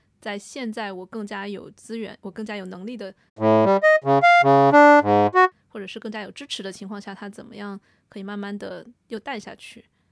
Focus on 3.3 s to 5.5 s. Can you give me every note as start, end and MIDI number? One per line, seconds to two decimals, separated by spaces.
3.39 3.65 45
3.65 3.77 55
3.83 3.96 75
4.04 4.19 49
4.23 4.42 77
4.43 4.70 49
4.73 4.99 62
5.02 5.27 44
5.35 5.45 66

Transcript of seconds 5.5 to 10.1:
或者是更加有支持的情况下，他怎么样可以慢慢的又淡下去？